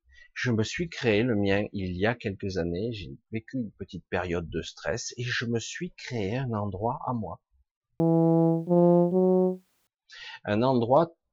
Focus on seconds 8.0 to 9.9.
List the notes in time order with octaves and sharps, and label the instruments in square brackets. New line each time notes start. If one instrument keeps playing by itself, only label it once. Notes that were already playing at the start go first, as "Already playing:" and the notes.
Already playing: [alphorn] E3
F3
F#3